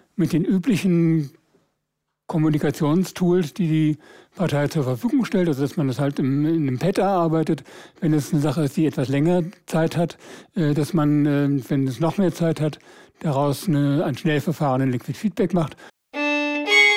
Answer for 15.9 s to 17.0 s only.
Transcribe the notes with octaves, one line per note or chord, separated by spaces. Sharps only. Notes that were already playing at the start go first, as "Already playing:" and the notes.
D4
G#4 C#6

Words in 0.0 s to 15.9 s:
mit den üblichen Kommunikationstools, die die Partei zur Verfügung stellt, also dass man das halt im, in einem Pad erarbeitet, wenn es eine Sache ist, die etwas länger Zeit hat, äh, dass man, äh, wenn es noch mehr Zeit hat, daraus eine, ein Schnellverfahren in Liquid Feedback macht,